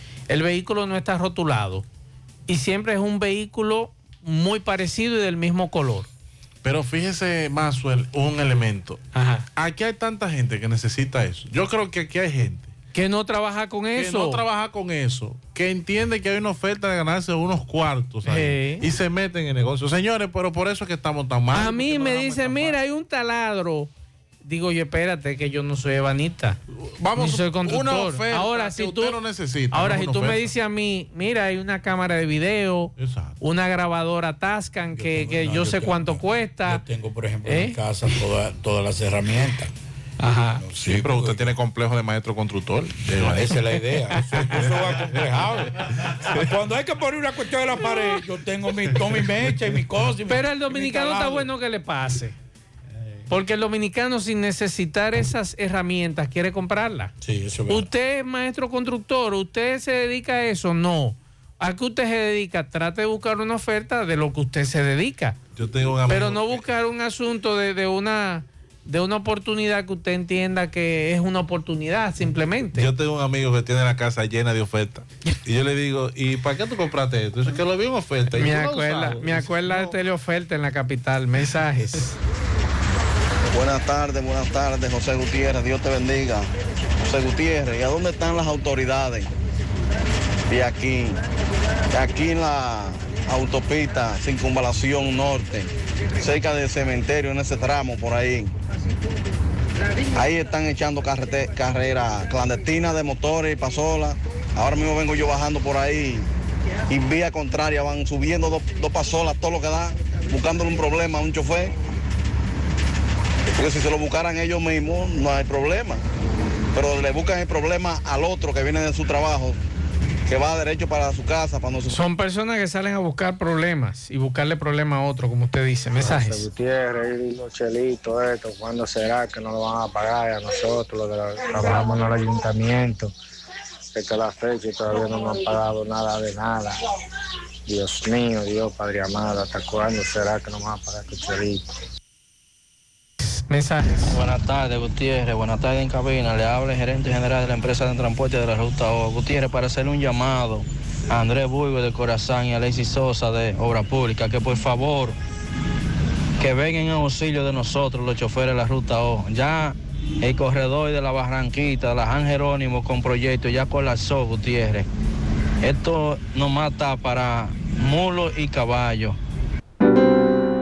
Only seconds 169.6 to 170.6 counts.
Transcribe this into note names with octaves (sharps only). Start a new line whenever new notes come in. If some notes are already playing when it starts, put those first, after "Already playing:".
C2 B2 G3 B3 D4
C4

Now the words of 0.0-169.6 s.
El vehículo no está rotulado y siempre es un vehículo muy parecido y del mismo color. Pero fíjese, Maxwell, un elemento. Aquí hay tanta gente que necesita eso. Yo creo que aquí hay gente que no trabaja con que eso. no trabaja con eso, que entiende que hay una oferta de ganarse unos cuartos ahí, y se meten en el negocio. Señores, pero por eso es que estamos tan mal. A mí me dice, mira, hay un taladro. Digo yo, espérate, que yo no soy ebanista. Vamos, ni soy constructor. una oferta ahora, que si usted tú, no necesita, ahora, no si tú me dices a mí, mira, hay una cámara de video, una grabadora Tascan que, que yo, sé cuánto cuesta. Tengo, por ejemplo, ¿Eh? en mi casa toda- todas las herramientas. Ajá. Sí, pero usted tiene complejo de maestro constructor. Esa es la idea. Eso, eso va complejado. Cuando hay que poner una cuestión de la pared, yo tengo mi, mi mecha y mi cosa. y mi- Pero el mi dominicano está bueno que le pase. Porque el dominicano sin necesitar esas herramientas quiere comprarlas. Sí, eso es. Usted es maestro constructor, usted se dedica a eso, no. ¿A qué usted se dedica? Trate de buscar una oferta de lo que usted se dedica. Yo tengo un amigo Pero no buscar un asunto de, de una de una oportunidad que usted entienda que es una oportunidad simplemente. Yo tengo un amigo que tiene la casa llena de ofertas. Y yo le digo, ¿y para qué tú compraste esto? Dice que lo vi en oferta. Y Me acuerda, usado. me acuerda de teleoferta en la capital. Mensajes. Buenas tardes, buenas tardes, José Gutiérrez, Dios te bendiga. José Gutiérrez, ¿y a dónde están las autoridades de aquí? Aquí en la autopista Circunvalación Norte, cerca del cementerio, en ese tramo por ahí. Ahí están echando carrete- carrera clandestina de motores y pasolas. Ahora mismo vengo yo bajando por ahí y vía contraria van subiendo dos, dos pasolas, todo lo que da, buscándole un problema a un chofer. Porque si se lo buscaran ellos mismos, no hay problema. Pero le buscan el problema al otro que viene de su trabajo, que va derecho para su casa, para no Son personas que salen a buscar problemas y buscarle problemas a otro, como usted dice. Mensajes. Gutiérrez los chelitos, esto, ¿cuándo será que no lo van a pagar a nosotros, los que la- trabajamos en el ayuntamiento? Es la fecha y todavía no nos han pagado nada de nada. Dios mío, Dios Padre amado, ¿hasta cuándo será que nos van a pagar estos chelitos? Buenas tardes, Gutiérrez. Buenas tardes en cabina. Le habla el gerente general de la empresa de transporte de la Ruta O. Gutiérrez, para hacerle un llamado a Andrés Burgo de Corazán y a Alexis Sosa de Obra Pública, que por favor, que vengan en auxilio de nosotros, los choferes de la Ruta O. Ya el corredor de la Barranquita, de la San Jerónimo con proyecto, ya colapsó Gutiérrez. Esto nos mata para mulos y caballos.